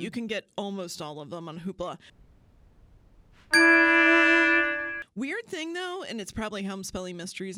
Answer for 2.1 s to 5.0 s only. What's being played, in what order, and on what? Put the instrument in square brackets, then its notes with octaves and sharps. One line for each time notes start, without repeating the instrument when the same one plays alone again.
[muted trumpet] D4 [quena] E4 [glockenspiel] G#6 D7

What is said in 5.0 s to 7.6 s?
Weird thing though, and it's probably how I'm spelling mysteries.